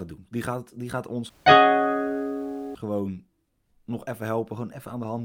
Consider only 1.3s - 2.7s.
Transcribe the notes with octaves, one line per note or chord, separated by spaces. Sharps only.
C#4 G#4 D#5 F#5